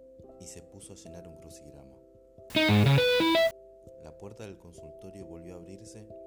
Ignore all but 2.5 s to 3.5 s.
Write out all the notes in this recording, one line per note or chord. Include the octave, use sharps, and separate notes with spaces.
D#4
G#2
C#3
B4
E4
E5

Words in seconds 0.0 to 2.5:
y se puso a llenar un crucigrama.